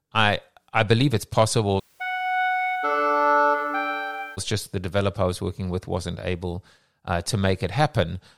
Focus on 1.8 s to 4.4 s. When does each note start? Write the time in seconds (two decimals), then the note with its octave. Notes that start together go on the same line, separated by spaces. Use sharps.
2.00 F#5
2.83 D4 A4
3.74 G5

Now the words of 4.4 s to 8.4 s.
It's just the developer I was working with wasn't able uh, to make it happen.